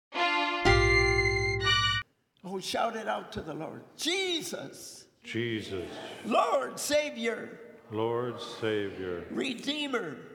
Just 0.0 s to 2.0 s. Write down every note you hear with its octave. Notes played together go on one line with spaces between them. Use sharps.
D4 F4
A#1 G#2 F4 G4 C7
D6 F#6 A#6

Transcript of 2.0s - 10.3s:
Oh, shout it out to the Lord. Jesus, Jesus, Lord, Savior, Lord, Savior, Redeemer,